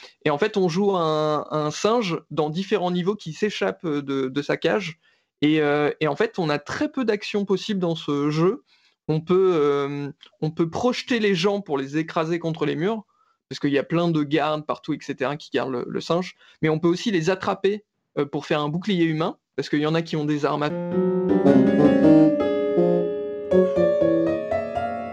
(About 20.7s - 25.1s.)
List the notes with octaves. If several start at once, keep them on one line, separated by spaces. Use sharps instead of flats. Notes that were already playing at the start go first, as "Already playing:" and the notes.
Already playing: F3
F#3
G2 G3
C#3 G#3
C3
C#4
D3 C4
C#4
D#3 D4
G#4
F3
F#3 C#5
F3 D5
E3 C#5
D#5
E5
F5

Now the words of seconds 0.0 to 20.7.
Et en fait, on joue un, singe dans différents niveaux qui s'échappe de, sa cage. Et, en fait, on a très peu d'actions possibles dans ce jeu. On peut, on peut projeter les gens pour les écraser contre les murs, parce qu'il y a plein de gardes partout, etc., qui gardent le- le singe. Mais on peut aussi les attraper pour faire un bouclier humain, parce qu'il y en a qui ont des armes à